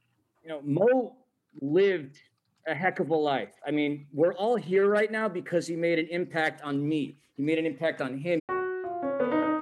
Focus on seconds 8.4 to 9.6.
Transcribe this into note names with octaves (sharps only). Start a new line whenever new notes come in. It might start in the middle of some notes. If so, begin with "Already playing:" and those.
F#4
F4
C#4
B3
D#4
D#4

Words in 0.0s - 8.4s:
you know, Mo lived a heck of a life. I mean, we're all here right now because he made an impact on me. He made an impact on him.